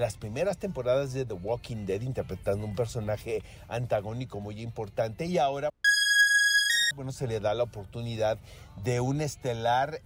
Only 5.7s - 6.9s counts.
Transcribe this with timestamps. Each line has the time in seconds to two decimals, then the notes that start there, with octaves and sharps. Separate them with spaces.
5.84 G#6
6.70 A#6